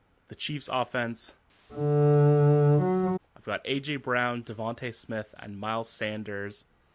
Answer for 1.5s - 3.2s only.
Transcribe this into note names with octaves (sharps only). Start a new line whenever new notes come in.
D3
F#3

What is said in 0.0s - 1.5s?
the Chiefs' offense.